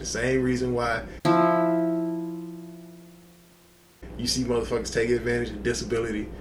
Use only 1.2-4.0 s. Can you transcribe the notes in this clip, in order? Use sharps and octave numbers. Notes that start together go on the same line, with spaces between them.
F3 E4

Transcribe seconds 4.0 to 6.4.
you see motherfuckers taking advantage of disability.